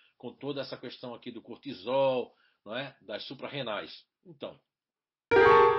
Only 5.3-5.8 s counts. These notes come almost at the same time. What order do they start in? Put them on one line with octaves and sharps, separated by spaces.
A#4 G4 G#4 C#6 A5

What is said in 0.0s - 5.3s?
com toda essa questão aqui do cortisol, não é? das suprarrenais. Então,